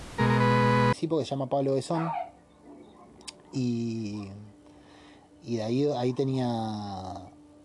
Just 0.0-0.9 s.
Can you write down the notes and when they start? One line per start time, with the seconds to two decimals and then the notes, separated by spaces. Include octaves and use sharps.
0.18 B2 G#3 A#4
0.30 A#4
0.40 B4